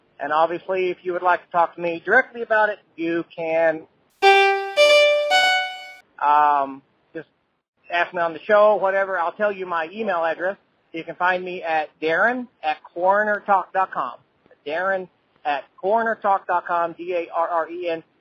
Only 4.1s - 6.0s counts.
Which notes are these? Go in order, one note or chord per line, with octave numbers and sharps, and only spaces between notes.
G4
D5
F#5